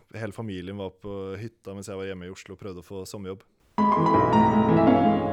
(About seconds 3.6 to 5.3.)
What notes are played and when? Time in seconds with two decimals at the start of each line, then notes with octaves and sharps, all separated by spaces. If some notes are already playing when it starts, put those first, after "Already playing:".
3.78 G#3 B5
3.92 E3 C6
4.06 B5
4.14 B1
4.32 A2 A#5
4.51 G#3
4.69 E3
4.77 E5
4.87 C#4 F5
5.04 G#3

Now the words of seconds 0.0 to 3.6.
Hele familien var på hytta mens jeg var hjemme i Oslo og prøvde å få sommerjobb.